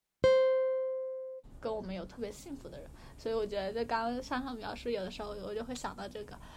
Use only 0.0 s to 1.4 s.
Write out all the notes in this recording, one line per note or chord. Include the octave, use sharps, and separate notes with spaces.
C5